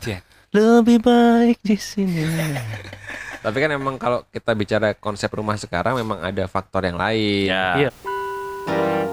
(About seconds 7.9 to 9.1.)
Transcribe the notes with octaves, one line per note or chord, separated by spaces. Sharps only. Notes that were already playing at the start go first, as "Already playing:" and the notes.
G4 B5 F#6
F#2 E3 G3 F4 A#4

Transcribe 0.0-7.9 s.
dia. Lebih baik di sini. Tapi kan emang kalau kita bicara konsep rumah sekarang memang ada faktor yang lain. Ya. Iya